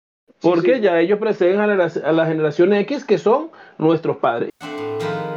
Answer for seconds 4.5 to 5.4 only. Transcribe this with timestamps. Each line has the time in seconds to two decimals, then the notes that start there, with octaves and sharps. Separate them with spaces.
4.61 A3 C4 D4 F#5
4.78 A2
5.00 D#3 F3 G#3 A#4 B4